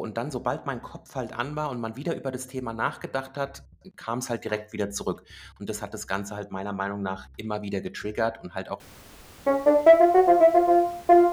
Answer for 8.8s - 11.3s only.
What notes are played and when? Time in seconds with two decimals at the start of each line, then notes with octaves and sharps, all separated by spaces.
9.46 C#4
9.66 D4
9.86 E4
10.00 F4
10.14 F#4
10.27 F4
10.40 E4
10.54 F4
10.67 F4
11.09 F4